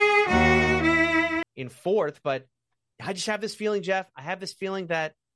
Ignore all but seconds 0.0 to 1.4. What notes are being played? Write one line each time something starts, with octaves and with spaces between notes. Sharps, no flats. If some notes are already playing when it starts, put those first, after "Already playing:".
Already playing: G#4
D#2 D#3 F#4
E4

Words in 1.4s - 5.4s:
in fourth. But I just have this feeling, Jeff. I have this feeling that